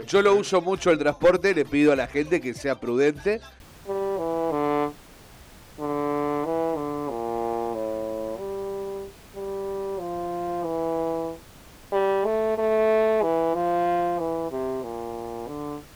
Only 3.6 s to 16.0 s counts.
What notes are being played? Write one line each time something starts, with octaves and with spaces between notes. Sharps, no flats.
G3
E3
D3
D3
E3
D3
A#2
A2
G3
G3
F3
E3
G3
A3
A3
E3
F3
E3
C3
A#2
D3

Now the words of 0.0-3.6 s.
Yo lo uso mucho el transporte, le pido a la gente que sea prudente,